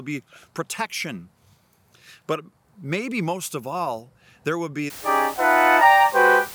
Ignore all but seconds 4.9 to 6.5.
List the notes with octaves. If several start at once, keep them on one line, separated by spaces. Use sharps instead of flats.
C#4 D#4 G4 G#4 D5
D#4 F4 B4 E5 F#5 A5
D5 G5 A#5
G#3 F#4 G4 B4 C5 G5